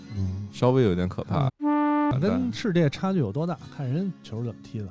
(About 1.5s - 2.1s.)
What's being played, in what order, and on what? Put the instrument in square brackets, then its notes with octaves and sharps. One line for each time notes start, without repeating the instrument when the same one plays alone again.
[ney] D4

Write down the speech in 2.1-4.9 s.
嗯跟世界差距有多大，看人球怎么踢的。